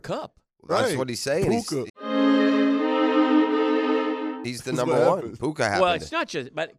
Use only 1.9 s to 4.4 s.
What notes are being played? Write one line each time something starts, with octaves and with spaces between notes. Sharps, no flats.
A3 C#4 G#4 C5 D#5
C4 D#4 A4
C4 D#4 A4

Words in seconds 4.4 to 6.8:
he's the number one. Puka happened. Well, it's not just, but